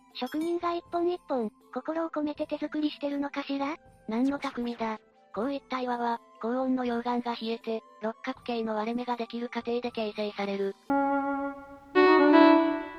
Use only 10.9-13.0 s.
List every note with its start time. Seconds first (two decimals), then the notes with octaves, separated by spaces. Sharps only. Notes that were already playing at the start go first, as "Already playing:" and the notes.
Already playing: C#4
11.96 D4 F#4
12.07 D#4
12.19 D4
12.33 E4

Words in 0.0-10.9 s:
職人が一本一本、心を込めて手作りしてるのかしら？何の匠だ。こういった岩は、高温の溶岩が冷えて、六角形の割れ目ができる過程で形成される。